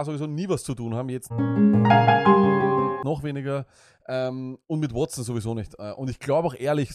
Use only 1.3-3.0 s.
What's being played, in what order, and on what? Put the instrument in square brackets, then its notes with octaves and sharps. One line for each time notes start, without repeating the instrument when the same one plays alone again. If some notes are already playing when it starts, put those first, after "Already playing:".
Already playing: [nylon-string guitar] A#2
C#4
G#3
A#2
[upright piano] A#5
[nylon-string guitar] C#3 [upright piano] F5 G#5
[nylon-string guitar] A#3 [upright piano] F5 G#5
[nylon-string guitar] G3 [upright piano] G#5 C6
[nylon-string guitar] C#3
G4
C4